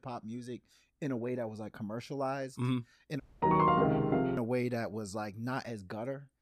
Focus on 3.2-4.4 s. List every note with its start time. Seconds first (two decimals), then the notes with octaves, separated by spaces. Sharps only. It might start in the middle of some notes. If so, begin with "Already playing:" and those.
3.42 D#2 D#3 F#3 A#5
3.51 C#6
3.60 C6
3.68 F5
3.77 C#2 C3 D#3
4.12 C3 F3 F5